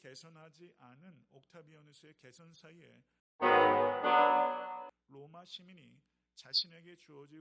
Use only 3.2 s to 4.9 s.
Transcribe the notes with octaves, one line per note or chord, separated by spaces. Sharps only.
G#2 D#3 F#3 B3
F#3 B3 D4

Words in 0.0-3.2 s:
개선하지 않은 옥타비아누스의 개선 사이에